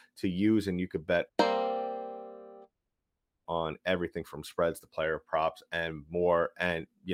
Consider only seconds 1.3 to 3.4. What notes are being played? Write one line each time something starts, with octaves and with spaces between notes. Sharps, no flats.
G3 A#3 C4 C5 A#5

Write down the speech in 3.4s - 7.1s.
on everything from spreads to player props and more. And you